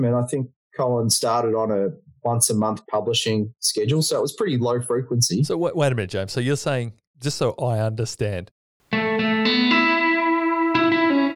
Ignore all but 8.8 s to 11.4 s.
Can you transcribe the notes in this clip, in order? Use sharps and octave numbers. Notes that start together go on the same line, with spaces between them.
A3
A3
B3
E4
E4
E4
C#4